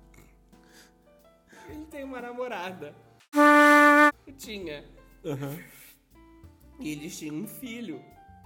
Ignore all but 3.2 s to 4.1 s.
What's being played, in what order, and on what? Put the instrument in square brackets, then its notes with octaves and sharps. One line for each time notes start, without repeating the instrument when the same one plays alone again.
[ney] D4